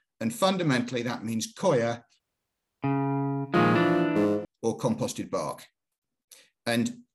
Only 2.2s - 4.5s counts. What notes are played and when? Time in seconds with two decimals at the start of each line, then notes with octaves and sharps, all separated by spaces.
2.84 C#3
3.54 A#2 D#3 F3 G#3
3.75 E3 D4
4.16 G#2